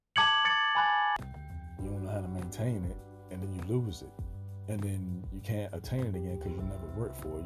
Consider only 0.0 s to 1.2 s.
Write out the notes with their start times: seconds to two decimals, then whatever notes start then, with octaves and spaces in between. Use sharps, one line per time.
0.16 A5 D6 G#6 C#7 F#7
0.45 D6 A6 C#7
0.75 G#5 B5 F#6 A6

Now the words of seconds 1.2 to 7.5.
you don't know how to maintain it, and then you lose it. And then you can't attain it again because you never worked for it.